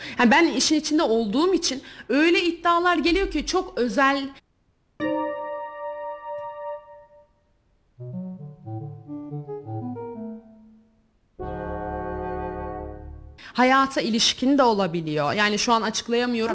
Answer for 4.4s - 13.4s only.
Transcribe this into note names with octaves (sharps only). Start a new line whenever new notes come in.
D#4 C5 D5 A#5
B2
F#3
D3
A2
D3
D4
D3
G#4
A2
B3
A#4
A3
D1 C#2 G#2 C#3 F3 F#4